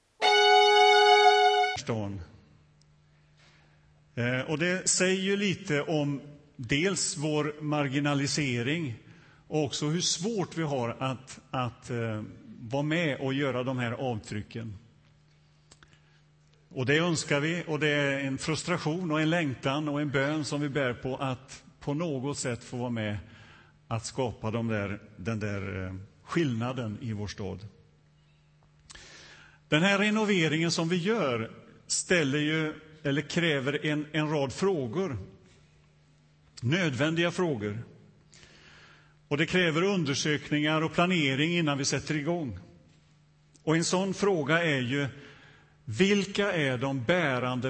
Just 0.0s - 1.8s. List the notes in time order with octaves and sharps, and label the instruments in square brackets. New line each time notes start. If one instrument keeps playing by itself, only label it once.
[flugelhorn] G#4 [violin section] F#5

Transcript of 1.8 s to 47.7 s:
staden. Eh, och det säger ju lite om dels vår marginalisering och också hur svårt vi har att, att eh, vara med och göra de här avtrycken. Och det önskar vi, och det är en frustration och en längtan och en bön som vi bär på att på något sätt få vara med att skapa de där, den där eh, skillnaden i vår stad. Den här renoveringen som vi gör ställer ju, eller kräver en, en rad frågor. Nödvändiga frågor. Och det kräver undersökningar och planering innan vi sätter igång. Och en sån fråga är ju vilka är de bärande